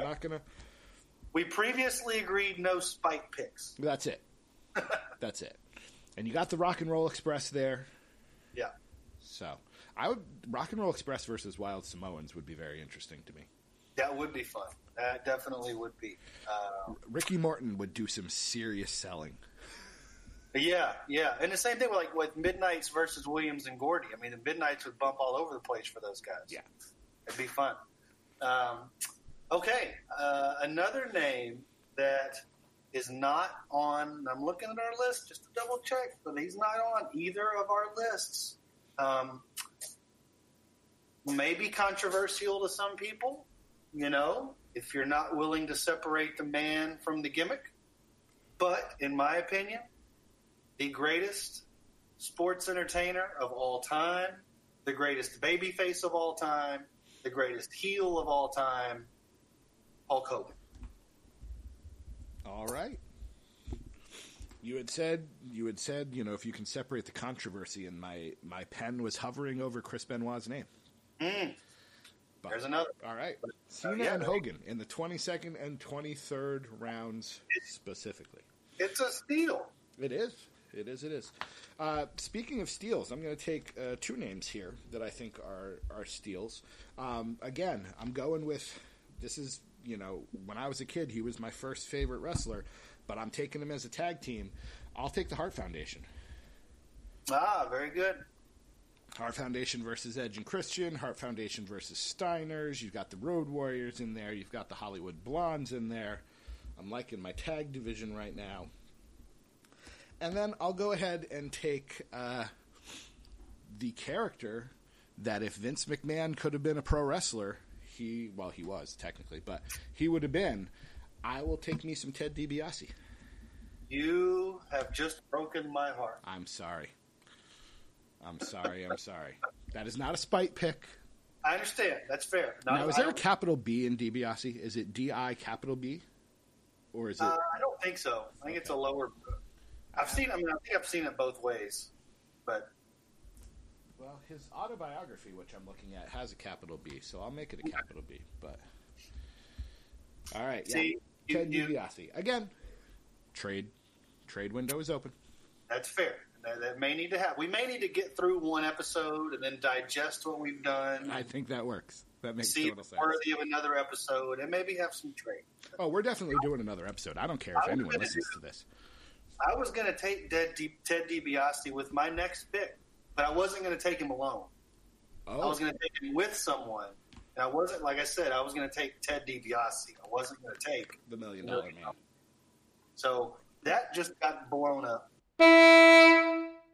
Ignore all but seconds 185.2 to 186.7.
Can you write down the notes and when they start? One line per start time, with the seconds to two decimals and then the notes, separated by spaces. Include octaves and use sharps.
185.41 E4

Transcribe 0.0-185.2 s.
I'm not going to. We previously agreed no spike picks. That's it. That's it. And you got the Rock and Roll Express there. Yeah. So I would Rock and Roll Express versus Wild Samoans would be very interesting to me. That would be fun. That definitely would be. Uh, Ricky Morton would do some serious selling. yeah, yeah. And the same thing with like with Midnights versus Williams and Gordy. I mean, the Midnights would bump all over the place for those guys. Yeah. It'd be fun. Um, okay, uh, another name that is not on. I'm looking at our list just to double check, but he's not on either of our lists. Um, maybe controversial to some people, you know, if you're not willing to separate the man from the gimmick. But in my opinion, the greatest sports entertainer of all time, the greatest babyface of all time, the greatest heel of all time, Hulk Hogan. All right. You had said you had said you know if you can separate the controversy, and my my pen was hovering over Chris Benoit's name. Mm, But- there's another. All right, Cena yeah, and Hogan in the 22nd and 23rd rounds specifically. It's a steal. It is. It is. It is. Uh, speaking of steals, I'm going to take uh, two names here that I think are are steals. Um, again, I'm going with this is you know when I was a kid, he was my first favorite wrestler, but I'm taking him as a tag team. I'll take the Hart Foundation. Ah, very good. Hart Foundation versus Edge and Christian, Hart Foundation versus Steiners. You've got the Road Warriors in there. You've got the Hollywood Blondes in there. I'm liking my tag division right now. And then I'll go ahead and take uh, the character that if Vince McMahon could have been a pro wrestler, he, well, he was technically, but he would have been. I will take me some Ted DiBiase. You have just broken my heart. I'm sorry. I'm sorry. I'm sorry. That is not a spite pick. I understand. That's fair. Not, Now, is there a capital B in DiBiase? Is it D I capital B, or is it? Uh, I don't think so. I think it's a lower. I've seen. I mean, I think I've seen it both ways, but well, his autobiography, which I'm looking at, has a capital B, so I'll make it a capital B. But all right, yeah. see, Ted DiBiase again. Trade, trade window is open. that's fair. That, may need to have. We may need to get through one episode and then digest what we've done. I think that works. That makes see total sense. worthy of another episode, and maybe have some trade. Oh, we're definitely doing another episode. I don't care if anyone listens do- to this. I was going to take Ted, Di- Ted DiBiase with my next pick, but I wasn't going to take him alone. I Oh, was going to take him with someone. And I wasn't, like I said, I was going to take Ted DiBiase. I wasn't going to take. the million dollar man. So that just got blown up.